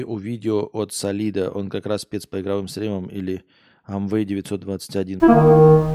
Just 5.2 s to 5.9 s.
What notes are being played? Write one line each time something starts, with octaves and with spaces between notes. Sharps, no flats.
E4
A#3
D#3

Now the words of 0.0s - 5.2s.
у видео от Солида, он как раз спец по игровым стримам или Amway 921,